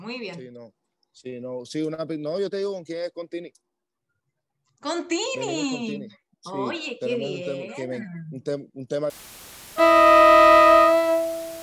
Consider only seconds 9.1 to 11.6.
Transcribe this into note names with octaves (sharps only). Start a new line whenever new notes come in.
E4 D#5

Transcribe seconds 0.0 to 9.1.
muy bien. Sí, no. Sí, no, sí, una, no, yo te digo con quién es, con Tini. ¿Con Tini? Oye, qué bien. un tema